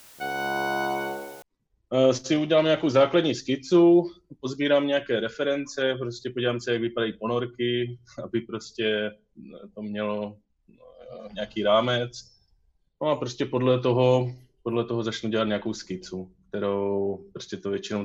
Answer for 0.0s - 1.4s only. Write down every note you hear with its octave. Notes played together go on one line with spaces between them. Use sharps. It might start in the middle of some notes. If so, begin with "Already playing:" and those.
C#2 F#5